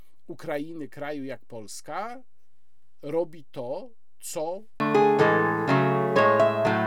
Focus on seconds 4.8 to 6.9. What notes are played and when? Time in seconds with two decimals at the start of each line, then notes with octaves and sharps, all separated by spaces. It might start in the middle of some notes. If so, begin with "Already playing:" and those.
Already playing: D3 A3
4.94 G#4
5.19 A2 E3 G#3 A4
5.68 C#3 F#3 A3
6.16 A2 G#3 C#5
6.39 E5
6.65 A2 F#3 A3